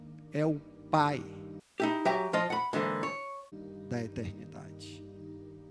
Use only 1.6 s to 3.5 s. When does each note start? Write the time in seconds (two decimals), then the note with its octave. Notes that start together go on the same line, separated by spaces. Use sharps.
1.80 D#4 E4 G4
2.05 F#3 G4 E5 G5 G#5 A#5
2.33 F3 F4 D#5
2.50 F#5 B5
2.73 G#2 D3 E3 A#3
3.03 C#5